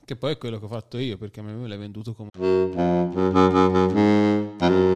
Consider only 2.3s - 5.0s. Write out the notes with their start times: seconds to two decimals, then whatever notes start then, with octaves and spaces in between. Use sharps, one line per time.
2.37 F#2
2.76 F2
3.15 F#2
3.33 F#2
3.53 F#2
3.72 F#2
3.92 G#2
4.61 F2
4.69 F#2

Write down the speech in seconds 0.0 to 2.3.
Che poi è quello che ho fatto io, perché a me me l'hai venduto come